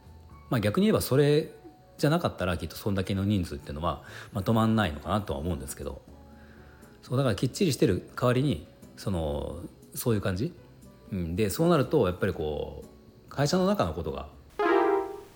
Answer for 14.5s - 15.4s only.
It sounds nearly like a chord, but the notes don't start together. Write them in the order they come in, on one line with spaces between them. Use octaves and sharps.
G#4 F4 E4 A#4 G4